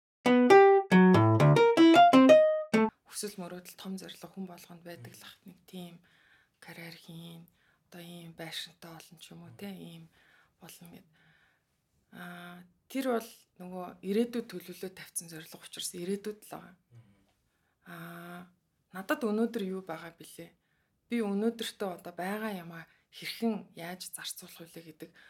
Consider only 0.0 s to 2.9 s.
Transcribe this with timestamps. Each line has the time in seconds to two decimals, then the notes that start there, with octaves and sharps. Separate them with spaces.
0.26 B3
0.50 G4
0.92 F#3
1.14 A2
1.40 D2
1.56 A#4
1.77 E4
1.95 F5
2.13 C4
2.29 D#5
2.74 A3